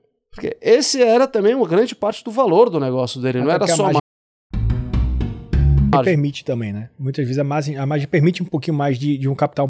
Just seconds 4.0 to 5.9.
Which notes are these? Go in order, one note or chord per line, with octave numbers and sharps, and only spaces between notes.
A1
B2
B1
A#3
C#2
G#3